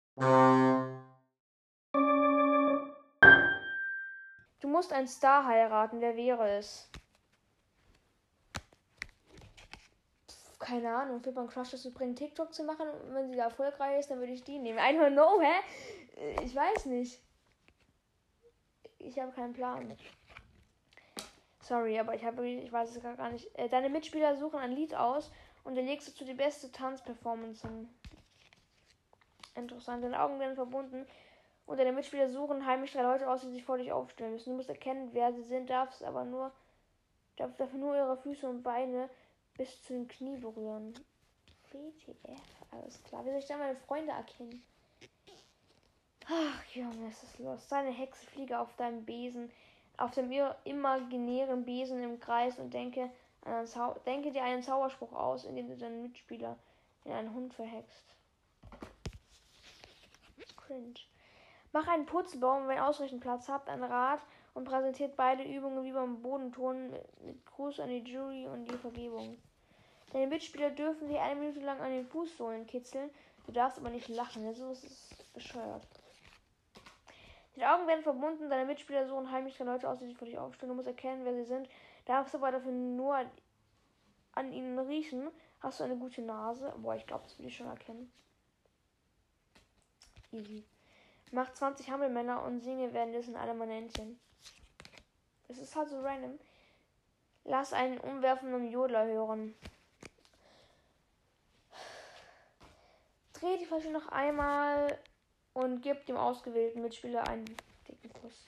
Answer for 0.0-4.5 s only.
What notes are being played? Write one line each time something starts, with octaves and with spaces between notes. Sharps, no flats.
C3
C#4 D5
G6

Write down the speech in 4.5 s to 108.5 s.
Du musst einen Star heiraten. Wer wäre es? Keine Ahnung. Für einen Crush das zu bringen, TikTok zu machen. Und wenn sie da erfolgreich ist, dann würde ich die nehmen. I don't know, hä? Ich weiß nicht. Ich habe keinen Plan. Sorry, aber ich habe ich weiß es gar nicht. Äh, Deine Mitspieler suchen ein Lied aus und du legst dazu die beste Tanzperformance hin. Interessant. Deine Augen werden verbunden und deine Mitspieler suchen heimlich drei Leute aus, die sich vor dich aufstellen müssen. Du musst erkennen, wer sie sind, darfst aber nur darf dafür nur ihre Füße und Beine bis zu den Knie berühren. WTF, alles klar. Wie soll ich da meine Freunde erkennen? Ach, Junge, es ist los. Deine Hexe fliege auf deinem Besen, auf dem imaginären Besen im Kreis und denke, denke dir einen Zauberspruch aus, indem du deinen Mitspieler in einen Hund verhext. Cringe. Mach einen Putzbaum, wenn ihr ausreichend Platz habt, ein Rad und präsentiert beide Übungen wie beim Bodenton mit, Gruß an die Jury und die Vergebung. Deine Mitspieler dürfen dich eine Minute lang an den Fußsohlen kitzeln, du darfst aber nicht lachen, so ist es bescheuert. Die Augen werden verbunden, deine Mitspieler suchen heimlich drei Leute aus, die sich vor dich aufstellen. Du musst erkennen, wer sie sind. Darfst aber dafür nur an ihnen riechen. Hast du eine gute Nase? Boah, ich glaube, das will ich schon erkennen. Easy. Mach 20 Hammelmänner und singe währenddessen alle meine Entchen. Es ist halt so random. Lass einen umwerfenden Jodler hören. Dreh die Flasche noch einmal und gib dem ausgewählten Mitspieler einen dicken Kuss.